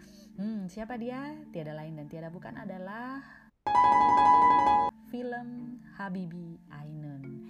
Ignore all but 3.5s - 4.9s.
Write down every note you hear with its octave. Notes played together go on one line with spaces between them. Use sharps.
G#5
B5
G#5
B5
G#5
B5
G#5
B5
G#5
B5
G#5
B5
G#5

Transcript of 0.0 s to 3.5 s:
Hmm, siapa dia? Tiada lain dan tiada bukan adalah